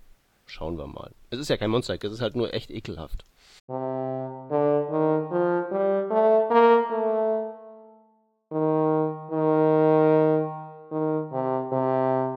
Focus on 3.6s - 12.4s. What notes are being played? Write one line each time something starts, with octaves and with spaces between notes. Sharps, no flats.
C3
D3
D#3
F3
G3
A3
A#3
A3
D#3
D#3
D#3
C3
C3